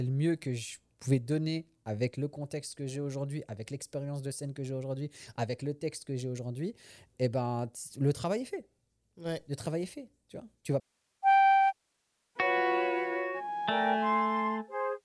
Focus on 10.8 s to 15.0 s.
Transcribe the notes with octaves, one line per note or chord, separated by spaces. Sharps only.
G5
F4 F#4 B4 C#5
G#5
A3 A#4 D5 G5
C6
G#4 C5